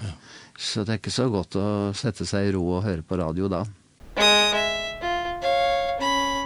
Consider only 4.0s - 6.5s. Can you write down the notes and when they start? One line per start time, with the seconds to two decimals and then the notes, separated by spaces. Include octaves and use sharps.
4.16 G#3 D#6
4.55 E5
5.01 F4
5.42 C#5 F5
6.00 C#4 B5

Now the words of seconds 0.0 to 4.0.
Ja. Så det är inte så gott att sätta sig i ro och höra på radio då.